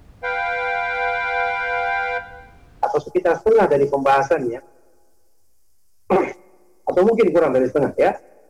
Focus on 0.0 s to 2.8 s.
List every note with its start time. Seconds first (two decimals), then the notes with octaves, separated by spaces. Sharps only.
0.23 B4 F5 G5